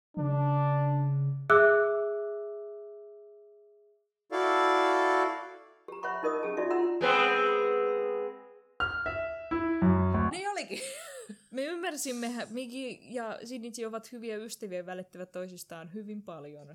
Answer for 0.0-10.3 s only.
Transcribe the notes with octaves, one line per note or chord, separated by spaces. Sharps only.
C#3 D4
G#4 E5 D6 E6 F#6
E4 F#4 A4 D5 F5
G4 A#5
C#5 E5 F#5 B5 C#6
D#4 A#4 D#5 D#6
C#4 G4 G#4 A5
D4 D#4 F4 F#4 D5 E5
D#4 F4 F#5 A#5 C6 E6
G#3 B3 C4
F6
E5
E4
F#2
D2